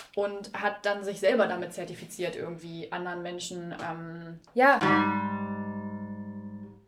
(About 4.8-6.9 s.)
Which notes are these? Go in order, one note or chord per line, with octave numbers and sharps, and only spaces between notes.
G#2 G3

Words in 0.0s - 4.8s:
und hat dann sich selber damit zertifiziert, irgendwie anderen Menschen ähm, ja.